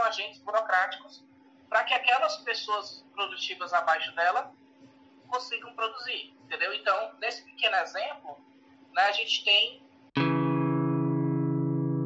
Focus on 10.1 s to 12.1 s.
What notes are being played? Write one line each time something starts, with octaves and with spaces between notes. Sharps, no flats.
C#3 E3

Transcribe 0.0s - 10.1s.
agentes burocráticos para que aquelas pessoas produtivas abaixo dela consigam produzir, entendeu? Então, nesse pequeno exemplo, né, a gente tem